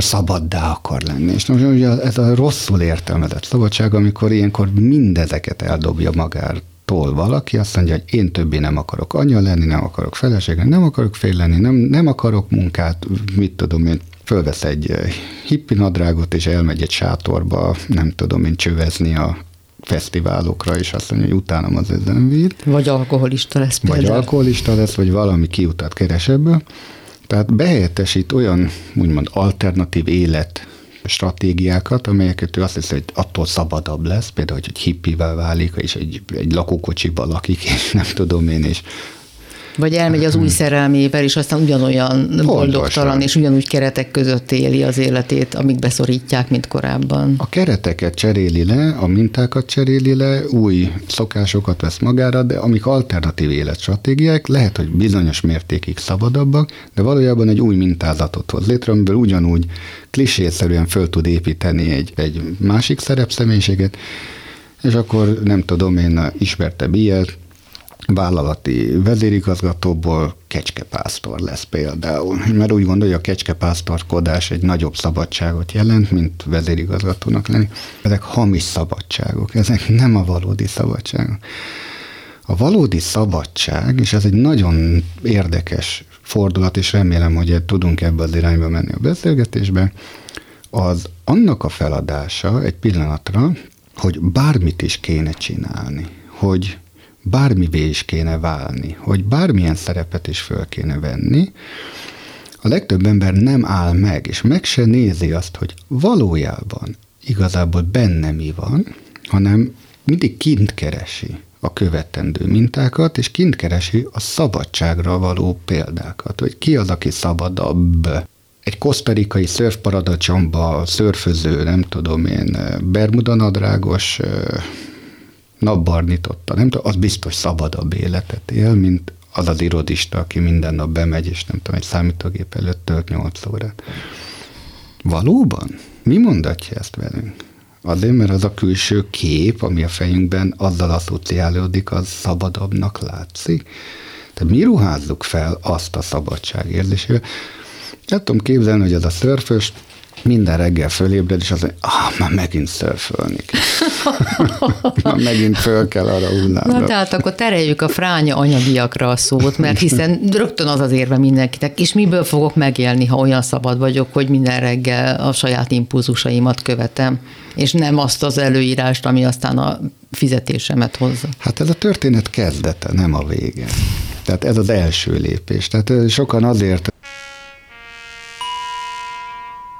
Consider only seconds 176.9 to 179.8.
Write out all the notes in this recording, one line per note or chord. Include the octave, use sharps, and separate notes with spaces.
C#4
A#3
B5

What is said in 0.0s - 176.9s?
szabaddá akar lenni. És most ugye ez a rosszul értelmezett szabadság, amikor ilyenkor mindezeket eldobja magára tól valaki, azt mondja, hogy én többé nem akarok anya lenni, nem akarok feleség nem akarok fél lenni, nem, nem akarok munkát, mit tudom én, fölvesz egy eh, hippi nadrágot, és elmegy egy sátorba, nem tudom én, csövezni a fesztiválokra, és azt mondja, hogy utánam az ezen Vagy alkoholista lesz például. Vagy alkoholista lesz, vagy valami kiutat keres ebből. Tehát behelyettesít olyan, úgymond alternatív élet stratégiákat, amelyeket ő azt hiszi, hogy attól szabadabb lesz, például, hogy egy hippivel válik, és egy, egy lakókocsiba lakik, és nem tudom én, és vagy elmegy az új szerelmével, és aztán ugyanolyan boldogtalan, és ugyanúgy keretek között éli az életét, amik beszorítják, mint korábban. A kereteket cseréli le, a mintákat cseréli le, új szokásokat vesz magára, de amik alternatív életstratégiák, lehet, hogy bizonyos mértékig szabadabbak, de valójában egy új mintázatot hoz létre, amiből ugyanúgy klisészerűen föl tud építeni egy, egy másik szerepszemélyiséget, és akkor nem tudom, én ismertem ilyet, vállalati vezérigazgatóból kecskepásztor lesz például. Mert úgy gondolja, a kecskepásztorkodás egy nagyobb szabadságot jelent, mint vezérigazgatónak lenni. Ezek hamis szabadságok, ezek nem a valódi szabadságok. A valódi szabadság, és ez egy nagyon érdekes fordulat, és remélem, hogy tudunk ebbe az irányba menni a beszélgetésbe, az annak a feladása egy pillanatra, hogy bármit is kéne csinálni, hogy bármivé is kéne válni, hogy bármilyen szerepet is föl kéne venni, a legtöbb ember nem áll meg, és meg se nézi azt, hogy valójában igazából benne mi van, hanem mindig kint keresi a követendő mintákat, és kint keresi a szabadságra való példákat, hogy ki az, aki szabadabb. Egy kosztarikai szörfparadacsomba szörföző, nem tudom én, bermuda nadrágos napbarnította, nem tudom, az biztos szabadabb életet él, mint az az irodista, aki minden nap bemegy, és nem tudom, egy számítógép előtt tölt 8 órát. Valóban? Mi mondatja ezt velünk? Azért, mert az a külső kép, ami a fejünkben azzal asszociálódik, az szabadabbnak látszik. Tehát mi ruházzuk fel azt a szabadságérzésével. El tudom képzelni, hogy az a szörfös minden reggel fölébred, és az mondja, ah, már megint szörfölni már megint föl kell arra hullámra. Na tehát akkor tereljük a fránya anyagiakra a szót, mert hiszen rögtön az az érve mindenkinek, és miből fogok megélni, ha olyan szabad vagyok, hogy minden reggel a saját impulzusaimat követem, és nem azt az előírást, ami aztán a fizetésemet hozza. Hát ez a történet kezdete, nem a vége. Tehát ez az első lépés. Tehát sokan azért